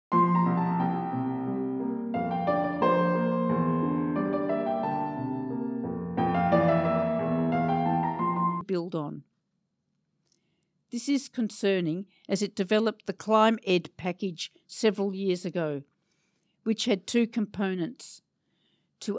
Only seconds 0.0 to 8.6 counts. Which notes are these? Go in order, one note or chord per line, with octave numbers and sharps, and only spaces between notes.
F3 C6
A#5
C2
A5
C2 G5
C3
G3
A#3
F2 F5
G5
D3 D5
D5
F3 C5
A#3
E2
D3
G3 D5
D5
A#3 E5
G5
D2 A5
C3
A#3
F2
F2 G5
F5
E3 D5
E5
A#3 E5
E2
E2 F5
G5
E3 A5
A#5
F3 C6
C6